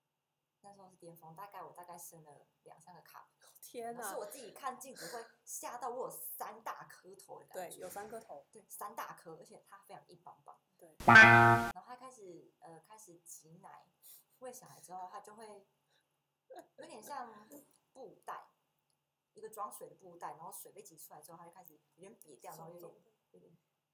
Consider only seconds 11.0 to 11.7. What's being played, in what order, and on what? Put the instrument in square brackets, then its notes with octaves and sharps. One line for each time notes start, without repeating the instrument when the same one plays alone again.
[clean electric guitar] A#2
A3
A#2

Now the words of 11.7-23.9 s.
然后他开始呃开始挤奶喂小孩之后，他就会有点像布袋，一个装水的布袋，然后水被挤出来之后，他就开始有点瘪掉，然后有点有点。